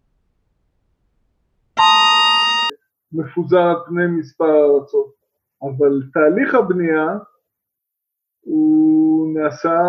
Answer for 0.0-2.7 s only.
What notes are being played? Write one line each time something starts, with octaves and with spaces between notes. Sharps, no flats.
A5 A#5 C6 D#6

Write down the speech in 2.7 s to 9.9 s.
מפוזר על פני מספר ארצות. אבל תהליך הבנייה הוא נעשה